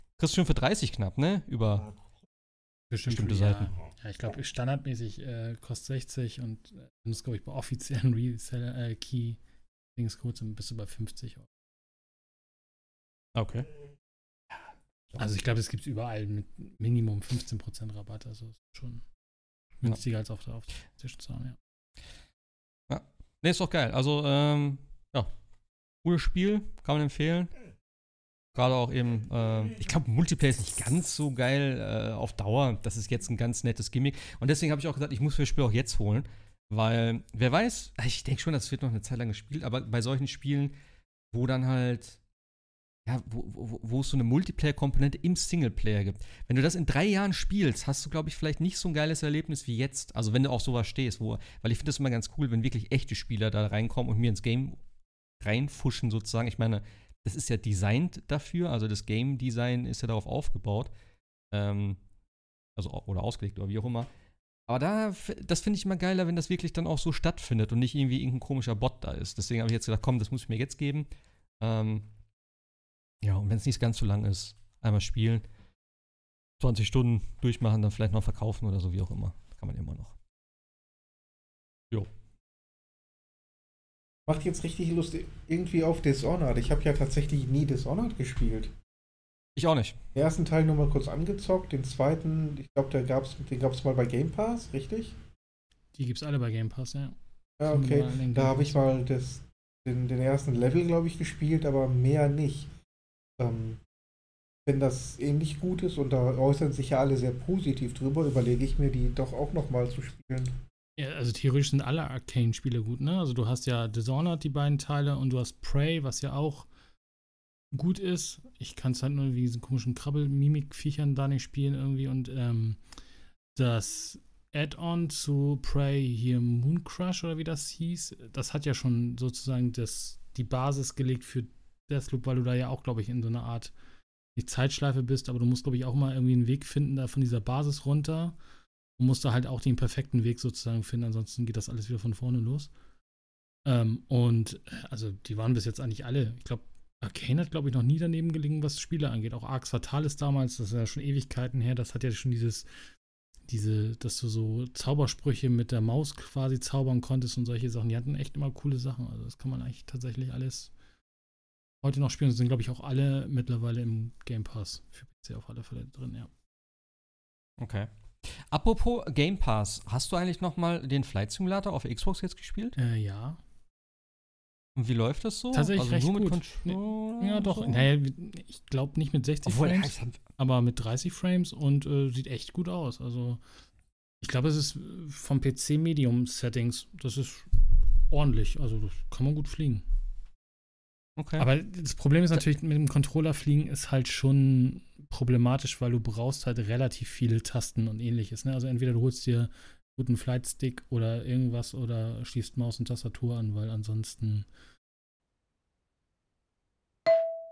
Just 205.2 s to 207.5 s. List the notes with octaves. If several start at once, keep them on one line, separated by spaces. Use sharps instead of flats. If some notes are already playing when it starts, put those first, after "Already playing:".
E5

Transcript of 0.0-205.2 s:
kriegst du schon für 30 knapp, ne? Über bestimmte Seiten. Ja, ja ich glaube, standardmäßig äh, kostet 60 und äh, das glaube ich bei offiziellen Reseller äh, Key Dings kurz bist du bei 50 Euro. Okay. Also ich glaube, es gibt überall mit Minimum 15% Rabatt. Also schon günstiger ja. als auf der, auf der Tischzahn, ja. Ja. Ne, ist doch geil. Also, ähm, ja. Cooles Spiel, kann man empfehlen. Gerade auch eben, äh, ich glaube, Multiplayer ist nicht ganz so geil äh, auf Dauer. Das ist jetzt ein ganz nettes Gimmick. Und deswegen habe ich auch gesagt, ich muss mir das Spiel auch jetzt holen. Weil, wer weiß, ich denke schon, das wird noch eine Zeit lang gespielt, aber bei solchen Spielen, wo dann halt, ja, wo, wo, wo es so eine Multiplayer-Komponente im Singleplayer gibt. Wenn du das in drei Jahren spielst, hast du, glaube ich, vielleicht nicht so ein geiles Erlebnis wie jetzt. Also, wenn du auf sowas stehst, wo, weil ich finde das immer ganz cool, wenn wirklich echte Spieler da reinkommen und mir ins Game reinfuschen, sozusagen. Ich meine, das ist ja designt dafür, also das Game Design ist ja darauf aufgebaut. Ähm, also, oder ausgelegt oder wie auch immer. Aber da, das finde ich immer geiler, wenn das wirklich dann auch so stattfindet und nicht irgendwie irgendein komischer Bot da ist. Deswegen habe ich jetzt gedacht, komm, das muss ich mir jetzt geben. Ähm, ja, und wenn es nicht ganz so lang ist, einmal spielen, 20 Stunden durchmachen, dann vielleicht noch verkaufen oder so, wie auch immer. Kann man immer noch. Jo. Macht jetzt richtig Lust irgendwie auf Dishonored. Ich habe ja tatsächlich nie Dishonored gespielt. Ich auch nicht. Den ersten Teil nur mal kurz angezockt, den zweiten, ich glaube, den gab es mal bei Game Pass, richtig? Die gibt es alle bei Game Pass, ja. Ja, okay. Da habe ich mal das, den, den ersten Level, glaube ich, gespielt, aber mehr nicht. Ähm, wenn das ähnlich gut ist und da äußern sich ja alle sehr positiv drüber, überlege ich mir, die doch auch nochmal zu spielen. Ja, also theoretisch sind alle Arcane-Spiele gut, ne? Also du hast ja Dishonored, die beiden Teile, und du hast Prey, was ja auch gut ist. Ich kann es halt nur wie diesen komischen Krabbel-Mimik-Viechern da nicht spielen irgendwie. Und ähm, das Add-on zu Prey hier Moon Crush oder wie das hieß, das hat ja schon sozusagen das, die Basis gelegt für Deathloop, weil du da ja auch, glaube ich, in so einer Art nicht Zeitschleife bist, aber du musst, glaube ich, auch mal irgendwie einen Weg finden, da von dieser Basis runter. Und musst da halt auch den perfekten Weg sozusagen finden, ansonsten geht das alles wieder von vorne los. Ähm, und äh, also die waren bis jetzt eigentlich alle, ich glaube, Arcane hat, glaube ich, noch nie daneben gelegen, was Spiele angeht. Auch Arx Fatalis damals, das ist ja schon Ewigkeiten her, das hat ja schon dieses, diese, dass du so Zaubersprüche mit der Maus quasi zaubern konntest und solche Sachen. Die hatten echt immer coole Sachen. Also das kann man eigentlich tatsächlich alles heute noch spielen. Sind, glaube ich, auch alle mittlerweile im Game Pass für PC auf alle Fälle drin, ja. Okay. Apropos Game Pass, hast du eigentlich noch mal den Flight Simulator auf Xbox jetzt gespielt? Äh, ja. Und wie läuft das so? Tatsächlich also recht gut. Nee, ja, doch. So? Naja, ich glaube nicht mit 60 Obwohl, Frames, aber mit 30 Frames und äh, sieht echt gut aus. Also, ich glaube, es ist vom PC Medium Settings. Das ist ordentlich. Also, das kann man gut fliegen. Okay. Aber das Problem ist natürlich, mit dem Controller fliegen ist halt schon problematisch, weil du brauchst halt relativ viele Tasten und ähnliches. Ne? Also, entweder du holst dir guten Flight Stick oder irgendwas oder schließt Maus und Tastatur an, weil ansonsten